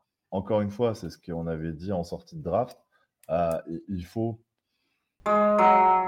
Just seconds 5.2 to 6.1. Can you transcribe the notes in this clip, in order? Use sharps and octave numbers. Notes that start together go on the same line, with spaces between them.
G#3
F#3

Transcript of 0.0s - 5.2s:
encore une fois, c'est ce qu'on avait dit en sortie de draft, euh, il- faut